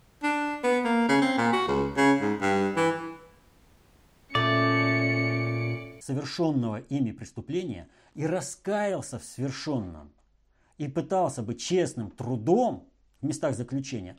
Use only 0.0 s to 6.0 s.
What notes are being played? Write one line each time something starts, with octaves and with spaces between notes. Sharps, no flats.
D4
B3
A#3
C#3
C4
A#2
F#4
C#2
C#3
G#2
G2
E3
A#2 A3 C#4 D5 C#7